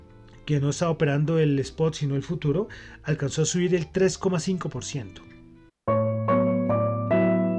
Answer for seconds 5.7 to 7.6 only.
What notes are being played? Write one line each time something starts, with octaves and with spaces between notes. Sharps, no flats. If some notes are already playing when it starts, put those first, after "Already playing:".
A2 C#5 C#6
F#3 B3 C#5 C#6
A2 D5 D6
F#3 B3 E4 E5